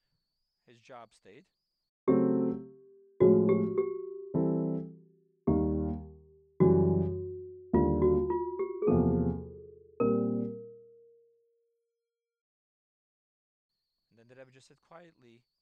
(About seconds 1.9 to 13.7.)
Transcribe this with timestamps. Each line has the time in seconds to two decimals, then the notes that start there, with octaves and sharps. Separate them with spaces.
2.07 C#3 F#3 A3 C4 G4
3.20 A2 F3 G#3 C#4 F4 F#4
3.49 G4
3.78 G4
4.34 E3 G3 C4 E4 A4
5.47 D#2 D#3 G3 G4
6.60 F#2 C#3 E3 G3 F#4
7.73 D#2 D3 G3 F4
8.02 F#4
8.30 F4
8.59 G4
8.82 G#4
8.87 E2 C3 F3 A#3 A4
10.00 A#2 G3 C4 A#4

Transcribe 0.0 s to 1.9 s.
His job stayed.